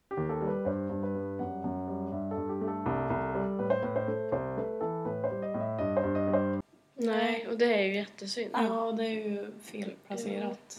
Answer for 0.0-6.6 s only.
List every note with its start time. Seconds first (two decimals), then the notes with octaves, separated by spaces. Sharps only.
0.11 G4
0.17 D#2
0.29 A4
0.41 G3
0.47 B4
0.65 G2 C5
0.90 G2
1.03 B4
1.15 G3
1.39 F#2 F#5
1.64 F#2
1.88 G3
2.12 G2 E5
2.31 A4
2.37 G2
2.49 G4
2.61 A3
2.68 A4
2.86 C2
3.10 C2
3.35 G3
3.59 A2 B4
3.70 C5
3.82 A2 B4
3.96 C5
4.08 A3
4.32 C2 C5
4.57 A3 B4
4.81 E3 A4
5.05 A2 B4
5.24 C5
5.30 G3
5.42 D#5
5.54 A2
5.60 E5
5.78 G2 D#5
5.97 C5
6.03 G2
6.15 D#5
6.27 G3
6.33 C5